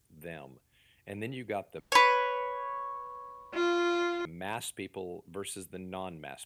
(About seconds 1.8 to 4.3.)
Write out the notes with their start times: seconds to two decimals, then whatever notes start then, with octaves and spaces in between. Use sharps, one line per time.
1.92 B4 C#5
3.54 F4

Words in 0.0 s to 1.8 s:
them. And then you got the